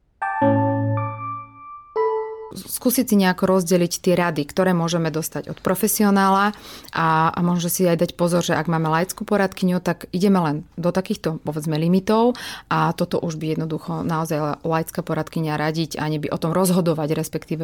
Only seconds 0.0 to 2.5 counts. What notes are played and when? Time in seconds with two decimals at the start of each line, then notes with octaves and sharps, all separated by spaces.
0.22 G5 A5 D6
0.42 A2 C#4 A5
0.97 D6
1.96 A4 B5